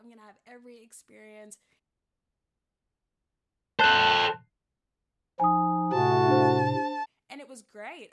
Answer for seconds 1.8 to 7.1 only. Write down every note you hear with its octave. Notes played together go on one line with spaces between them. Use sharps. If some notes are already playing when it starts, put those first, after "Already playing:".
A4 C5 A5 F#6
F3 D#4 G#5 D#6
A2 C3 A3 E4 F#4 A5
D4 C5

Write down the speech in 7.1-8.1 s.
And it was great.